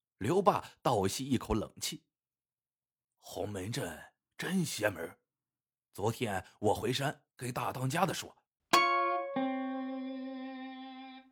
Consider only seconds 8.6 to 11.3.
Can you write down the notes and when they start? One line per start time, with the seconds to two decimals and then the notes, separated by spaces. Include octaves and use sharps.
8.73 F4 C#5 C#6
9.36 C4